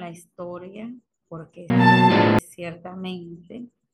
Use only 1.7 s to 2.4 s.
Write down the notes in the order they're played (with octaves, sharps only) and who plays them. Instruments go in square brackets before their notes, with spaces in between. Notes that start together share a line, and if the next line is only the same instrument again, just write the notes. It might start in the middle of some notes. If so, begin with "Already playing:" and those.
Already playing: [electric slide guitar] B2 F#3 A#3
[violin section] A5
[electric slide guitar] A2 F3 G#3 B3 D4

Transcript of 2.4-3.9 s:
ciertamente